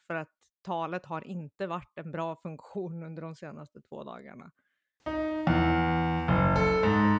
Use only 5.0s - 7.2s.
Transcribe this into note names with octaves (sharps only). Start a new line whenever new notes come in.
D#4
E2
F#1
A4
G#2